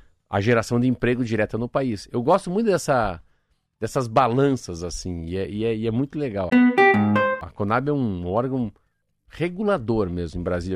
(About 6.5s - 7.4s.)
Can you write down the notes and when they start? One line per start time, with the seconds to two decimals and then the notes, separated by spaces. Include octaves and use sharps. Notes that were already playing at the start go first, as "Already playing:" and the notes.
6.52 B3
6.78 G4
6.94 G#2
7.16 C5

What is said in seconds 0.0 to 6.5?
a geração de emprego direta no país. Eu gosto muito dessa, dessas balanças assim, e é, e é- e é muito legal.